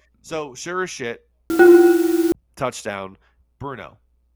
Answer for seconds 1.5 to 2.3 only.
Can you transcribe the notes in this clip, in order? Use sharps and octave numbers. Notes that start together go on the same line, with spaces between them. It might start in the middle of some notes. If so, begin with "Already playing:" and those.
Already playing: E4
F4